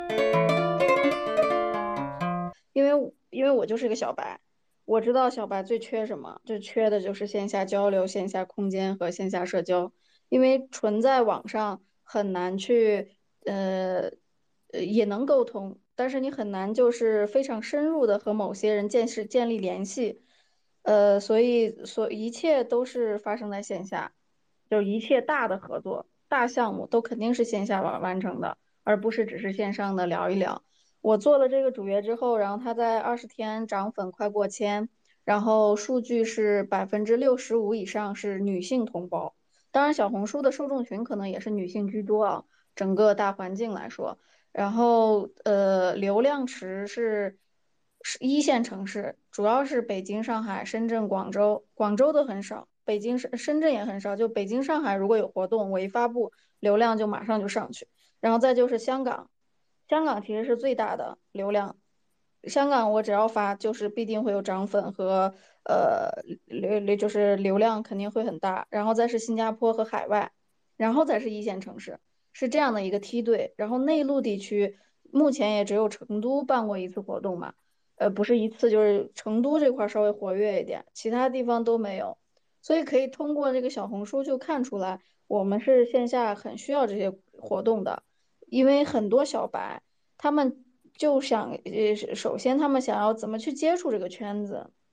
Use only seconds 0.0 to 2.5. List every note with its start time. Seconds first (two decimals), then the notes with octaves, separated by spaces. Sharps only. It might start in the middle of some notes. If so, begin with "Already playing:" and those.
Already playing: F4
0.10 A3
0.18 C#5
0.33 E3
0.49 D5
0.57 F4
0.80 F4 C#5
0.88 C5
0.96 C#5
1.03 D4
1.11 D5
1.26 A3
1.37 D#5
1.42 D5
1.50 F4
1.74 G#3
1.96 C#3
2.21 F3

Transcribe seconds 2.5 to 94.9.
因为因为我就是个小白，我知道小白最缺什么，就缺的就是线下交流、线下空间和线下社交，因为纯在网上。很难去，呃，呃，也能沟通，但是你很难就是非常深入的和某些人建设建立联系，呃，所以所一切都是发生在线下，就是一切大的合作、大项目都肯定是线下完完成的，而不是只是线上的聊一聊。我做了这个主页之后，然后它在二十天涨粉快过千，然后数据是百分之六十五以上是女性同胞。当然，小红书的受众群可能也是女性居多啊。整个大环境来说，然后呃，流量池是是一线城市，主要是北京、上海、深圳、广州，广州的很少，北京、深深圳也很少。就北京、上海如果有活动，我一发布，流量就马上就上去。然后再就是香港，香港其实是最大的流量。香港我只要发，就是必定会有涨粉和呃流流，就是流量肯定会很大。然后再是新加坡和海外，然后再是一线城市，是这样的一个梯队。然后内陆地区目前也只有成都办过一次活动嘛，呃，不是一次，就是成都这块稍微活跃一点，其他地方都没有。所以可以通过这个小红书就看出来，我们是线下很需要这些活动的，因为很多小白他们。就想呃，首先他们想要怎么去接触这个圈子，